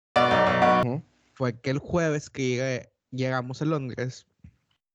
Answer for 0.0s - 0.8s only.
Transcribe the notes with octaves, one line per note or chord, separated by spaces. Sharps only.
B2 D5
B1
B1
B2